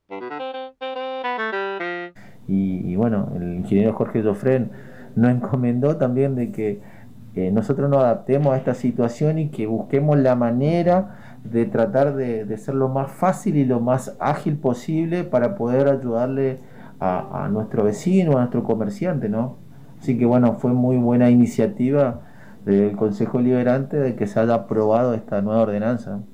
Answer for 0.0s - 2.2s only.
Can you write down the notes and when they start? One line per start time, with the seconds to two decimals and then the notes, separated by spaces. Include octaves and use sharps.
0.11 G2
0.20 B2
0.30 D3
0.39 C4
0.53 C4
0.81 C4
0.95 C4
1.24 B3
1.38 A3
1.52 G3
1.80 F3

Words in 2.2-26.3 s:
Y, bueno, el ingeniero Jorge Jofren nos encomendó también de que nosotros nos adaptemos a esta situación y que busquemos la manera de tratar de, ser lo más fácil y lo más ágil posible para poder ayudarle a, a nuestro vecino, a nuestro comerciante, ¿no? Así que bueno, fue muy buena iniciativa del Consejo Liberante de que se haya aprobado esta nueva ordenanza.